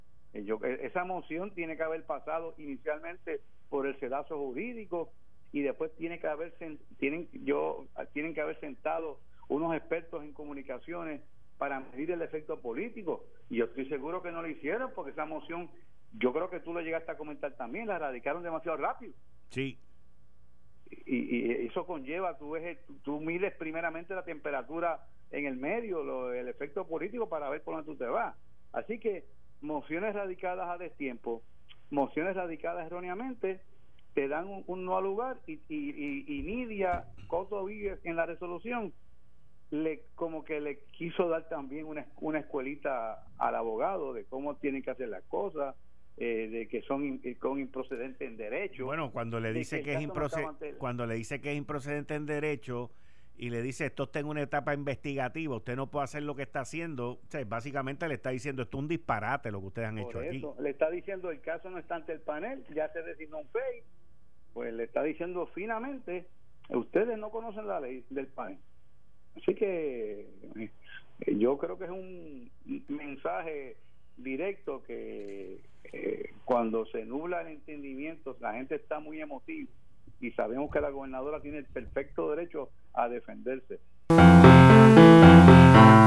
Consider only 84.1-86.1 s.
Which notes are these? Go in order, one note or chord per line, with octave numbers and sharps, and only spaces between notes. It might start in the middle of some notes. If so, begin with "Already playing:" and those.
Already playing: E3
F2
C3
A3
E3
F2
C3
A2